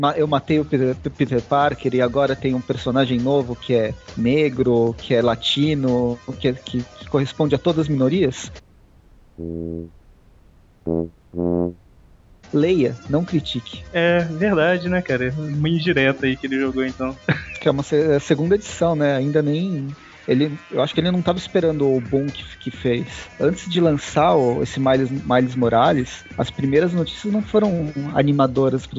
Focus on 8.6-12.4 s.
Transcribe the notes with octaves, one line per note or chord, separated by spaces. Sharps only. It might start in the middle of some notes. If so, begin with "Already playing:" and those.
E2
E2
F2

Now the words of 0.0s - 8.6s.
eu matei o Peter, Parker e agora tem um personagem novo que é negro, que é latino, que, é- que, que corresponde a todas as minorias.